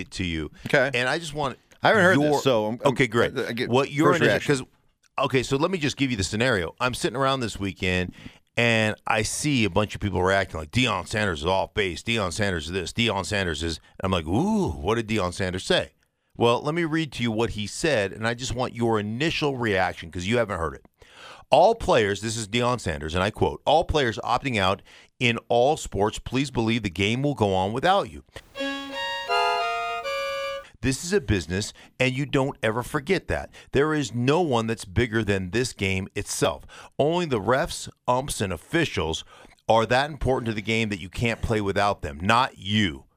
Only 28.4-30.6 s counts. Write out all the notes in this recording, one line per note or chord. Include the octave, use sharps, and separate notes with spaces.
C#4 C#5
C#5 A#5
G#4 B4 F5 A5 F6
A#4 F5 D#6
C#5 D6 F#6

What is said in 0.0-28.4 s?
it to you. Okay. And I just want I haven't heard this, so I'm- okay, great. I- I what your because okay, so let me just give you the scenario. I'm sitting around this weekend. And I see a bunch of people reacting like Deion Sanders is off base. Deion Sanders is this. Deion Sanders is. I'm like, ooh, what did Deion Sanders say? Well, let me read to you what he said, and I just want your initial reaction because you haven't heard it. All players, this is Deion Sanders, and I quote, all players opting out in all sports, please believe the game will go on without you.